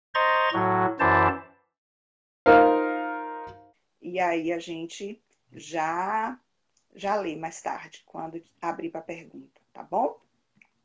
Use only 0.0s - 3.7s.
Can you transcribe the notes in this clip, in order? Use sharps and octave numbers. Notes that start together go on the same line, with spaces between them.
C5 D#5 A#5 C6 C#6 A6
A2 F#3 F#4
F#2 E3 E4 C5 D5 A5
D#4 F4 A#4 C5 F5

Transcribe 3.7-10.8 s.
e aí a gente já já lê mais tarde, quando abrir para pergunta, tá bom?